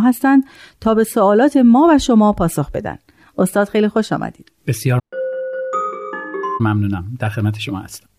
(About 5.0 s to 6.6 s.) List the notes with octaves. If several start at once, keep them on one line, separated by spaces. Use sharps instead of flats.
C5
C5
C5
G#4 D#6
G#4
D#4
G4
C6